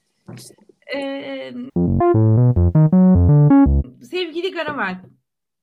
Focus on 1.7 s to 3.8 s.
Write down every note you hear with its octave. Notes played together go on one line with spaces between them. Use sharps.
F2
F#1
F4
A2
B2
F2
D#3
F#3
F2
D3
C#4
C#2